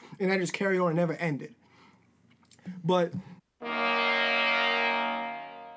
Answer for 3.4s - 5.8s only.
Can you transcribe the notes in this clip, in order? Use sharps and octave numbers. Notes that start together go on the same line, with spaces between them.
F#2 D#3 A#3